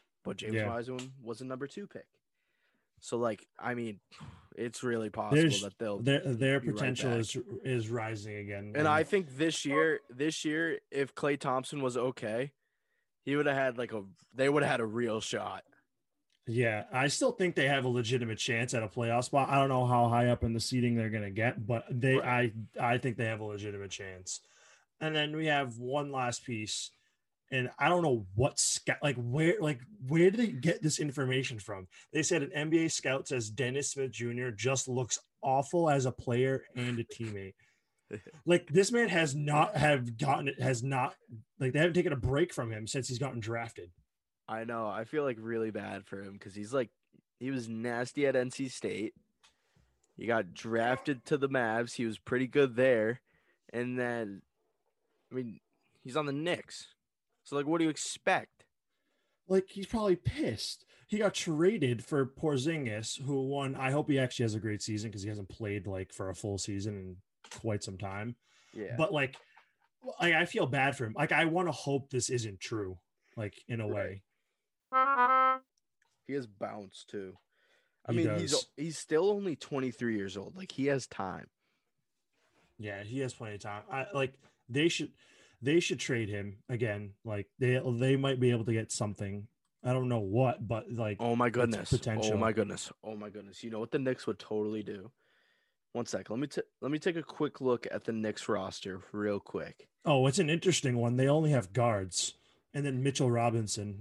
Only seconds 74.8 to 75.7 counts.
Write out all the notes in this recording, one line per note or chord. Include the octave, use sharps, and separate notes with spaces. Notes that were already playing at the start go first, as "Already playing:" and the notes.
C4
C#4
B3
C4